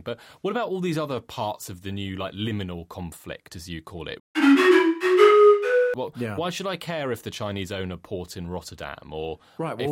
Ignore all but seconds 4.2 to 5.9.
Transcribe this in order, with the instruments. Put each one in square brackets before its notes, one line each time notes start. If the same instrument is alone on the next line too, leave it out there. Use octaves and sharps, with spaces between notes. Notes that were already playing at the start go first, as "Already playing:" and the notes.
[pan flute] D#4
C#4
F#4
E4
F#4
G#4
B4